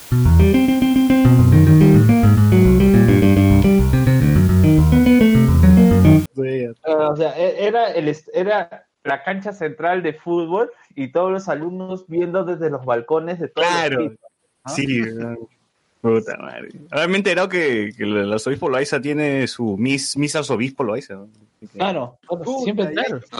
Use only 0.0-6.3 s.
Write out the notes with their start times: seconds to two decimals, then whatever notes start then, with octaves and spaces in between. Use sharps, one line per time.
0.12 B2
0.26 E2
0.40 G3
0.54 C4
0.68 C4
0.82 C4
0.96 C4
1.10 C4
1.25 B2
1.39 F#2
1.52 D#3
1.67 D#3
1.81 G3
1.94 A2
2.09 A#3
2.23 G#2
2.37 G#2
2.52 F#3
2.65 C2
2.80 G3
2.94 A#2
3.08 G2
3.22 G2
3.37 G2
3.50 C2
3.64 G3
3.79 C2
3.93 C3
4.07 C3
4.22 D2
4.36 F#2
4.49 F#2
4.64 D#3
4.78 D#2
4.92 B3
5.06 B3
5.21 A3
5.35 C3
5.48 E2
5.63 F#3
5.77 A#3
5.91 F#2
6.05 D#3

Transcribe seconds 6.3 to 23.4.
veía. Ah, O sea, e- era, el, era la cancha central de fútbol y todos los alumnos viendo desde los balcones de todos Claro. los pisos, ¿no? Sí. Puta madre. Ahora me he enterado que, que el arzobispo Loaiza tiene su Miss, Miss Arzobispo Loaiza. ¿no? Claro, Puta, siempre claro.